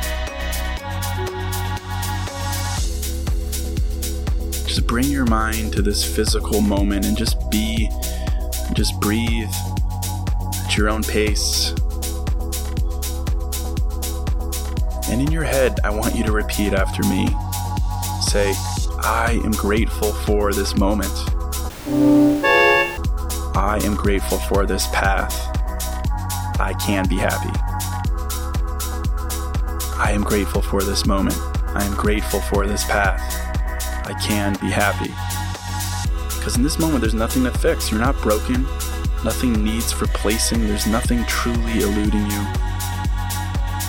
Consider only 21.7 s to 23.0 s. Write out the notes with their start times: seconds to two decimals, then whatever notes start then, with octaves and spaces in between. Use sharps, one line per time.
21.87 C3 D4
22.43 F4 G#4 B4 C#5 A5